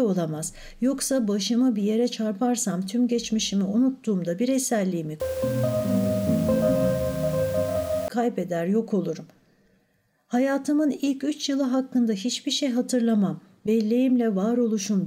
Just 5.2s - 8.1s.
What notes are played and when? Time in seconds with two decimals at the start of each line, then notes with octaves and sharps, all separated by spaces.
5.21 E2 C5
5.42 B2 A3 C4 C5
5.63 A2 D#5
5.84 G3 B3
6.07 F#2
6.27 E3 A3 C4
6.48 C2 C5
6.62 D#5
6.69 C3 F#3 C4
6.76 C5
6.91 D#2
7.12 D#3 F#3
7.23 D#5
7.33 G2 C5
7.54 F#3 C4 D#5
7.68 E5
7.75 E2 D#5